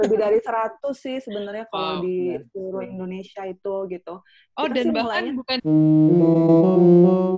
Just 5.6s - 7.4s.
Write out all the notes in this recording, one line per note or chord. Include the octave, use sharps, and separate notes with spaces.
D#3
F3
E3
E3
E3
F#3
F3
F#3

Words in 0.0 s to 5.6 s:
lebih dari 100 sih sebenarnya kalau wow. di seluruh Indonesia itu gitu. Oh, kita dan bahkan mulainya, bukan